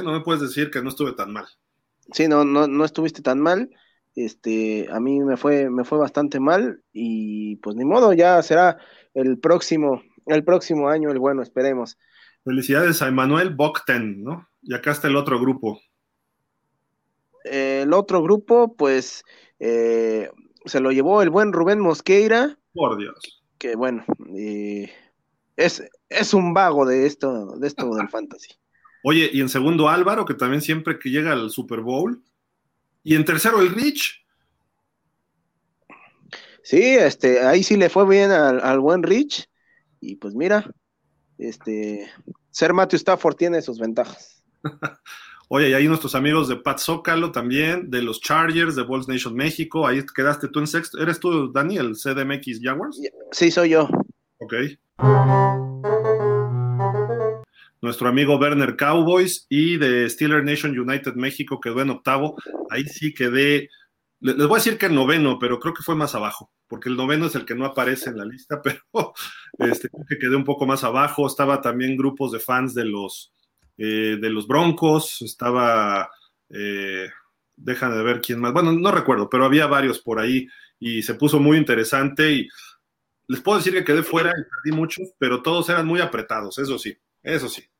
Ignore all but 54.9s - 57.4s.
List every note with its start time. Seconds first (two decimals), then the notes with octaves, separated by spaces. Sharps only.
54.99 C3
55.04 G#3
55.13 G3
55.28 G3
55.84 G#3
55.89 B2 A3
56.04 A3
56.19 B2 G#3
56.49 B2
56.79 G3
56.94 G#3
57.09 A#3
57.19 A3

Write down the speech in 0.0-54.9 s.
No me puedes decir que no estuve tan mal. Sí, no, no, no estuviste tan mal. Este, a mí me fue, me fue bastante mal y pues ni modo, ya será el próximo, el próximo año el bueno, esperemos. Felicidades a Emanuel Bokten, ¿no? Y acá está el otro grupo. el otro grupo, pues eh, se lo llevó el buen Rubén Mosqueira. Por Dios. Que bueno, es, es un vago de esto, de esto del fantasy. Oye, y en segundo Álvaro, que también siempre que llega al Super Bowl. Y en tercero el Rich. Sí, este, ahí sí le fue bien al, buen Rich. Y pues mira, este, ser Matthew Stafford tiene sus ventajas. Oye, y ahí nuestros amigos de Pat Zócalo también, de los Chargers, de Balls Nation México. Ahí quedaste tú en sexto. ¿Eres tú, Daniel, CDMX Jaguars? Sí, soy yo. Ok.